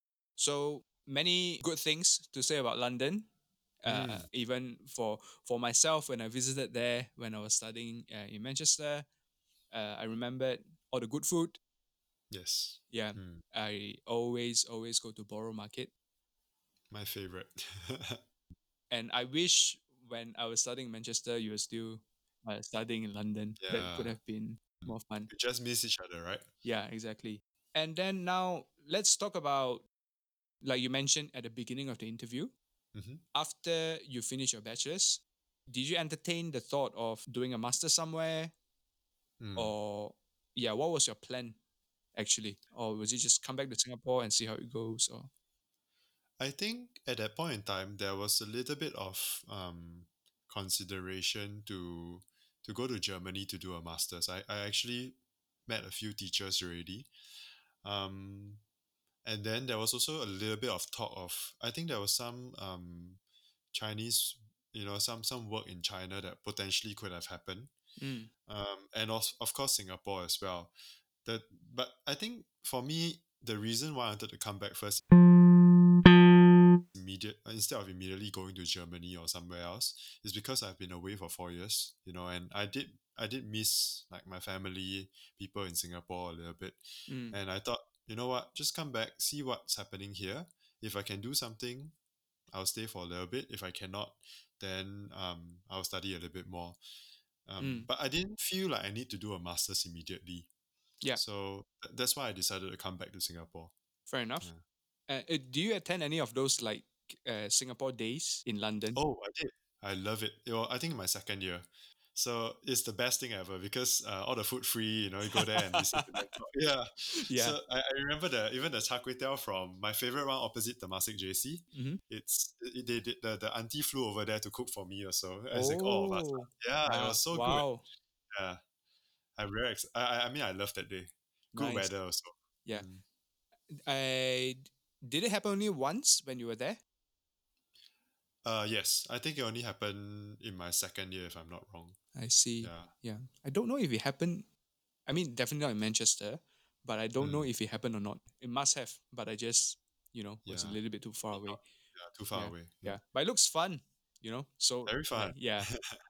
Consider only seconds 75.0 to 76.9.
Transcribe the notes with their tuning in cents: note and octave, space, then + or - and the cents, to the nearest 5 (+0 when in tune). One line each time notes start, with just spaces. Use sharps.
F3 +15
F3 +20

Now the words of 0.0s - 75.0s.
So many good things to say about London. Uh, Mm. Even for for myself, when I visited there when I was studying uh, in Manchester, uh, I remembered all the good food. Yes. Yeah, Mm. I always always go to Borough Market, My favorite. and I wish when I was studying in Manchester, you were still uh, studying in London. Yeah. That could have been more fun. we just miss each other, right? Yeah, exactly. And then now let's talk about, like you mentioned at the beginning of the interview, Mhm. after you finish your bachelor's, did you entertain the thought of doing a master somewhere? Mm. Or, yeah, what was your plan actually? Or was it just come back to Singapore and see how it goes? Or, I think at that point in time there was a little bit of um, consideration to to go to Germany to do a master's. I, I actually met a few teachers already. Um, and then there was also a little bit of talk of I think there was some um, Chinese you know some some work in China that potentially could have happened. Mm, Um, and of, of course Singapore as well. That but I think for me the reason why I wanted to come back first